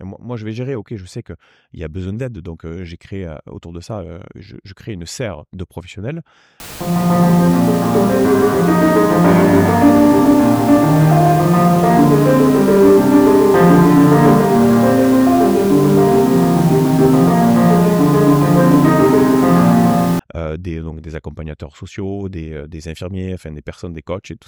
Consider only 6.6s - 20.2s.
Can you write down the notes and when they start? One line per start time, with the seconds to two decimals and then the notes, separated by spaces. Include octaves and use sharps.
6.80 F3
6.96 F3
7.10 F3
7.23 F3
7.39 C4
7.53 A#2
7.67 G#3
7.82 A#2
7.95 G3
8.10 C4
8.25 G#2
8.38 G#2
8.52 F3
8.68 D#4
8.81 D#4
8.96 G#3
9.10 F3
9.24 G2
9.39 G2
9.53 G2
9.68 A#3
9.81 D4
9.96 D4
10.11 C3
10.24 D4
10.39 A#2
10.53 A#2
10.68 D4
10.83 D#3
10.96 D#3
11.11 F4
11.26 F4
11.39 F3
11.53 F3
11.67 F3
11.83 A#3
11.97 D3
12.11 G#3
12.26 C4
12.40 G#3
12.55 G3
12.68 G3
12.82 D4
12.97 C3
13.11 D4
13.26 G#3
13.41 G#3
13.54 F3
13.69 D3
13.82 D3
13.97 D3
14.12 A#3
14.25 G3
14.40 A#3
14.54 A#2
14.70 A#2
14.83 C4
14.98 C4
15.12 C4
15.27 F4
15.40 G3
15.55 G3
15.70 D3
15.84 G3
15.97 A#3
16.12 C3
16.27 F3
16.41 F3
16.56 D#3
16.70 C3
16.84 D#3
16.98 C3
17.13 F3
17.27 A#3
17.41 A#2
17.56 F3
17.70 G#3
17.84 G#3
17.99 D3
18.13 G#3
18.27 D3
18.41 F3
18.56 C4
18.71 D3
18.84 D#4
18.99 C3
19.13 G#3
19.27 C3
19.42 F3
19.56 A#2
19.71 A#2
19.85 F3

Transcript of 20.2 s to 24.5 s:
des donc des accompagnateurs sociaux, des, des infirmiers, enfin des personnes, des coachs et tout